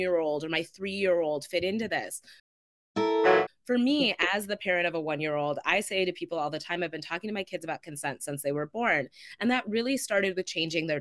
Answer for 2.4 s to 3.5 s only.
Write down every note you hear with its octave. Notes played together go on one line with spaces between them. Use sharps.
E4 A4 A#4
A#2 E3 F#3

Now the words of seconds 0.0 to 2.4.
year old or my three year old fit into this?